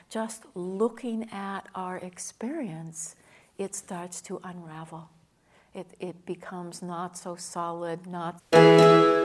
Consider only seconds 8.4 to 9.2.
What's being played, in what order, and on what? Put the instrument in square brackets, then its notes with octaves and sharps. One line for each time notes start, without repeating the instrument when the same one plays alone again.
[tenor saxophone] E3 [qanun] G#4 G#5
[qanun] E4 G#4 E5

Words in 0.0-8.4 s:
just looking at our experience, it starts to unravel. It, it becomes not so solid, not